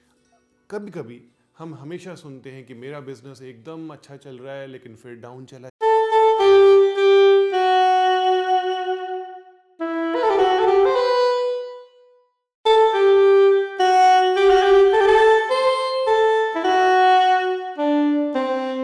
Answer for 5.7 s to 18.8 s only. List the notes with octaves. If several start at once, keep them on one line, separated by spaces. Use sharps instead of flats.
A4
A4
G4
G4
F#4
E4
B4
A4
G4
F#4
A4
G4
C5
B4
A4
G4
F#4
G4
F#4
G4
A4
G4
A4
C5
A4
E4
F#4
D4
C4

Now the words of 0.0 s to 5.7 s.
कभी कभी हम हमेशा सुनते हैं कि मेरा बिज़नेस एकदम अच्छा चल रहा है, लेकिन फिर डाउन चला